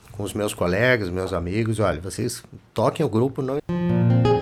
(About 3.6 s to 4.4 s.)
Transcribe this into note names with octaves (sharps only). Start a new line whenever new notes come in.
F3
A#2
C4
G#4